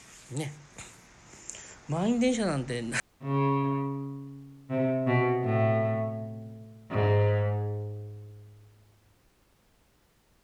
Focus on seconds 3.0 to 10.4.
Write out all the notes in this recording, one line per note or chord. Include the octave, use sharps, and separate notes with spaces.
C#3
C3
B2
A2
G#2